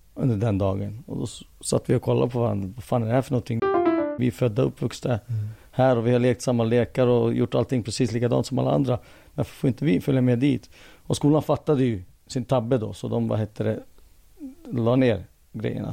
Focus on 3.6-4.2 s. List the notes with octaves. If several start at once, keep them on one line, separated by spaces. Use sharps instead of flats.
G4
F4
E4
D4